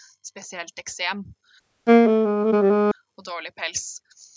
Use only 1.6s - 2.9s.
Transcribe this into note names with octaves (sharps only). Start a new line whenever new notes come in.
A#3
A3
G#3
A3
G#3
G3
G#3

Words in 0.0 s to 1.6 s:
Spesielt eksem